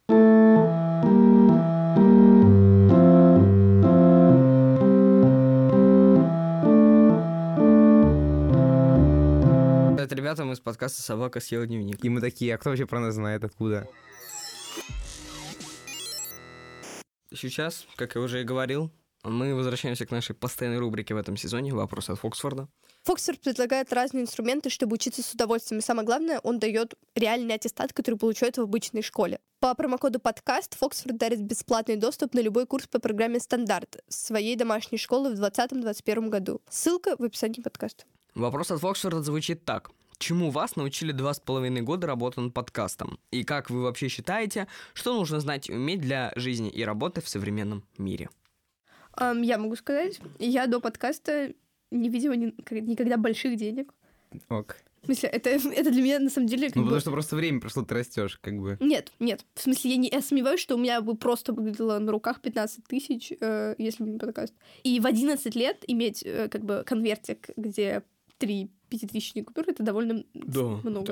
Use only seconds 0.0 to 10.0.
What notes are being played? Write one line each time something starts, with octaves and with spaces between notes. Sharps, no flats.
A3 E4 A4
E3
G3 A#3
E3
G3 A#3
G2
F3 C4 E4
G2
F3 C4 E4
C3
G3 C4
C3
G3 C4
E3
A3 D4
E3
A3 D4
D2
C3 E3
D2
C3 E3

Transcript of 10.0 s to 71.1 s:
Отказать ребятам из подкаста «Собака съела дневник». И мы такие, а кто вообще про нас знает, откуда? Сейчас, как я уже и говорил, мы возвращаемся к нашей постоянной рубрике в этом сезоне «Вопрос от Фоксфорда». Фоксфорд предлагает разные инструменты, чтобы учиться с удовольствием. И самое главное, он дает реальный аттестат, который получают в обычной школе. По промокоду подкаст Фоксфорд дарит бесплатный доступ на любой курс по программе «Стандарт» своей домашней школы в 2020-2021 году. Ссылка в описании подкаста. Вопрос от Фоксфорда звучит так. Чему вас научили два с половиной года работы над подкастом? И как вы вообще считаете, что нужно знать и уметь для жизни и работы в современном мире? Я могу сказать, я до подкаста не видела ни- никогда больших денег. Ок. В смысле, это, это для меня на самом деле... как Ну, бы- потому что просто время прошло, ты растешь, как бы. Нет, нет. В смысле, я, не, я сомневаюсь, что у меня бы просто выглядело на руках 15 тысяч, э, если бы не подкаст. И в 11 лет иметь э, как бы конвертик, где 3 пятитысячные купюры, это довольно Да, много.